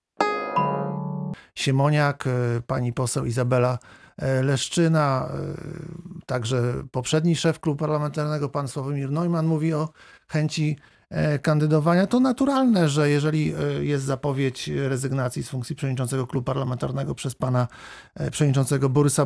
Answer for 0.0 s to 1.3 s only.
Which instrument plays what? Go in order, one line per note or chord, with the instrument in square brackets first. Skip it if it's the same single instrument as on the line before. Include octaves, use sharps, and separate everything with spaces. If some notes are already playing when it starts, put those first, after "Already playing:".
[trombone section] G#1 C#2 C#3 [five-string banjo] G#4
[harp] D3 F#3 G#3 [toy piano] B5